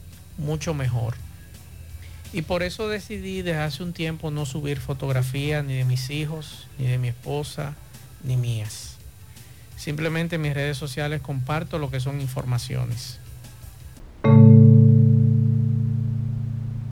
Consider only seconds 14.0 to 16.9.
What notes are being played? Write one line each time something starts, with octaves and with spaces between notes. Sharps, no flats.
A2 C#3 A3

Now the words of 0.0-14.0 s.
mucho mejor. Y por eso decidí desde hace un tiempo no subir fotografías ni de mis hijos, ni de mi esposa, ni mías. Simplemente en mis redes sociales comparto lo que son informaciones.